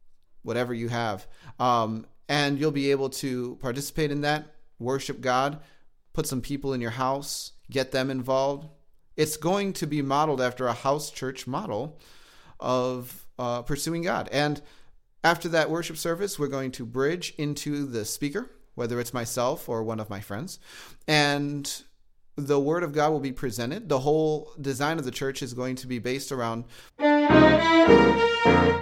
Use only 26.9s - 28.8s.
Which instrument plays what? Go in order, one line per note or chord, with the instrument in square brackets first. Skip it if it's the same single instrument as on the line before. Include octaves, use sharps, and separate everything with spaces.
[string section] D4
[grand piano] C#2 C3 F3 [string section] D#4
[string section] E4
[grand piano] C#2 C#3 E3 G3 B3 [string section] A#4
[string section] A#4
[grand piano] F2 D3 F3 A#3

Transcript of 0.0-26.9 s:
whatever you have. Um, and you'll be able to participate in that worship god put some people in your house get them involved it's going to be modeled after a house church model of uh, pursuing God. And after that worship service, we're going to bridge into the speaker, whether it's myself or one of my friends. And the word of God will be presented. The whole design of the church is going to be based around